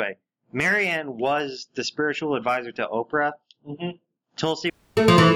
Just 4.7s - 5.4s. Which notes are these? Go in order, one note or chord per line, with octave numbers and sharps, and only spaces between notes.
A3
F3
E3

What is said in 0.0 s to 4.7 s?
way. Marianne was the spiritual advisor to Oprah. hmm Tulsi